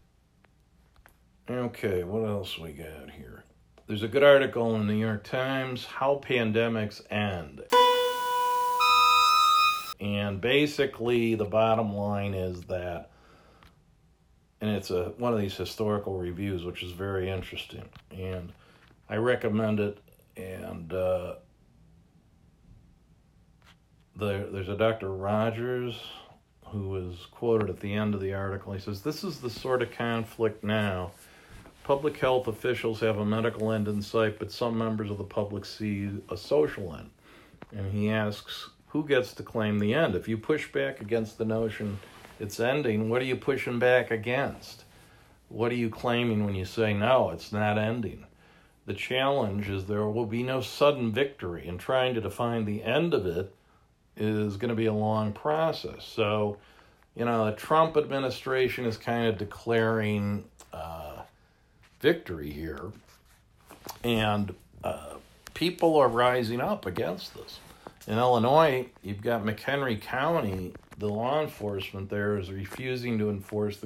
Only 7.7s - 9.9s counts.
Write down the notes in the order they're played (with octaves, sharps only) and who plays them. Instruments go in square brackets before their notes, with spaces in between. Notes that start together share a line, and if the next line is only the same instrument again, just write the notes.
[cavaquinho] B4
[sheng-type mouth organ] D#6 E6